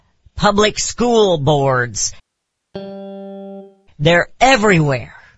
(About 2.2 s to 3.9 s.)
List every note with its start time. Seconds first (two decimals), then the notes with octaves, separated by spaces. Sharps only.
2.76 G3